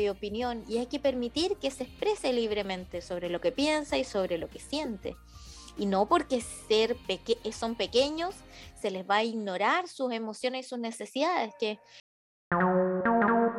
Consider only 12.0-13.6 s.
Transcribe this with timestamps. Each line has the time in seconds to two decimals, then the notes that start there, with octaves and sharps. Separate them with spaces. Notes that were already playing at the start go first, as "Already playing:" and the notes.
12.52 F3
12.60 F#3
13.05 A#3
13.22 G#3
13.28 A#3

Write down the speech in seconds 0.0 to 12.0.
y opinión y hay que permitir que se exprese libremente sobre lo que piensa y sobre lo que siente. Y no porque ser son pequeños se les va a ignorar sus emociones y sus necesidades, que